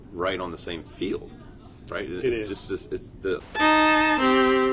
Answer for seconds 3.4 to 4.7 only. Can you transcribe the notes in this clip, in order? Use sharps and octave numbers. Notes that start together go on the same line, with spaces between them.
D#4 A5
C4 G4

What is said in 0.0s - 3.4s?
right on the same field, right? It's is. just this, it's the